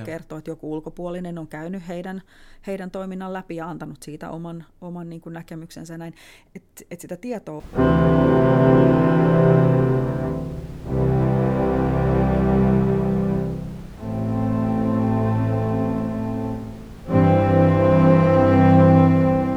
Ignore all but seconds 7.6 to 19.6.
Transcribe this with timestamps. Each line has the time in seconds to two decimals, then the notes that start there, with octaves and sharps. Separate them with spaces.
7.75 D2 C3 E3
10.86 C2 C3 E3 G3
13.98 A1 A2 A3 C4
17.09 G2 E3 C4